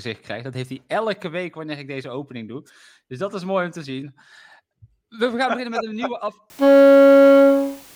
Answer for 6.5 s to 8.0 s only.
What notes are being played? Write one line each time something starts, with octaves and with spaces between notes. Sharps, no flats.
C#4